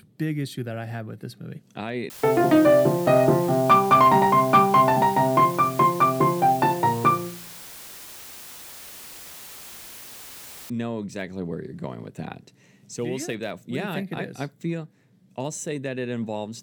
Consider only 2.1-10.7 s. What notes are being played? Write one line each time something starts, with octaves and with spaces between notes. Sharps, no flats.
C3 A4
F4
F3
D#4
C3 D5
F3
C3 D#5
F3
C3
G3 D6
C3 D6
C6
G3 A#5
A#5
C3 C6
G3 D6
C3 C6
A5
G3
A#5
C3 A#5
F3 C6
C3 D6
F3 C6
C3 D6
F3 C6
C3 G5
F3 A5
A#2 A#5
F3 D6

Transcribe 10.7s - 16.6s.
know exactly where you're going with that. So Do we'll you? save that. What yeah, think I, is? I feel. I'll say that it involves